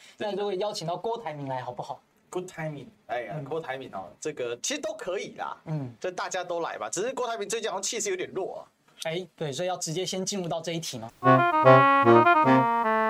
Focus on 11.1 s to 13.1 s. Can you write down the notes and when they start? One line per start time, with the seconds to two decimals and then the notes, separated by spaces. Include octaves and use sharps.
11.24 C3 F#4
11.38 F4
11.52 D#4
11.64 C3 C#4
12.05 A#2 C#4
12.14 D#4
12.25 F4
12.34 D#4
12.45 C3 A#3
12.84 A3